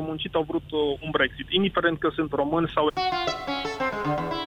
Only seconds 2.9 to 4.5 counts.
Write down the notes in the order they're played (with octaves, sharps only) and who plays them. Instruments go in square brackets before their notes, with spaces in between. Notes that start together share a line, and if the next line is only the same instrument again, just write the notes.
[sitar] F#4
F4
E5
C#4
A4
C4
G#3
D3
E2
E4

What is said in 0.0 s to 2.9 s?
au muncit au vrut un Brexit, indiferent că sunt români sau